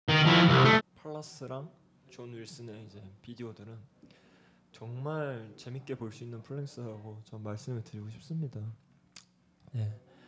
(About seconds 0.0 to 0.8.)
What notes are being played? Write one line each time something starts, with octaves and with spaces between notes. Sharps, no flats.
D#3
F3 E4
C2
A3